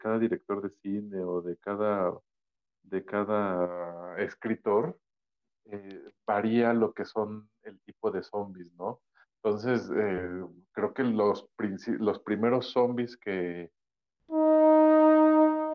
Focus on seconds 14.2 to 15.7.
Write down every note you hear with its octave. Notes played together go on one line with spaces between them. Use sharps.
D#4